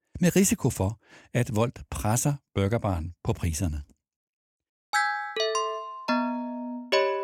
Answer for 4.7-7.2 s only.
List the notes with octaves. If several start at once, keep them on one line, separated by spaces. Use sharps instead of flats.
G#5 E6 G6 G#6 B6
A4 E5
C6
B3 D#5 A#5
G4 C#5 D#5 B5